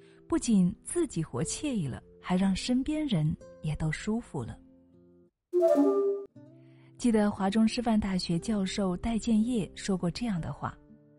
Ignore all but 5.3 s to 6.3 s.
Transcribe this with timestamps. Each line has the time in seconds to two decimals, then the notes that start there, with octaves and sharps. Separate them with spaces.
5.53 F4
5.61 E5
5.69 D5
5.76 C#4
5.84 G4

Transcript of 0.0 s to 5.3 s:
不仅自己活惬意了，还让身边人也都舒服了。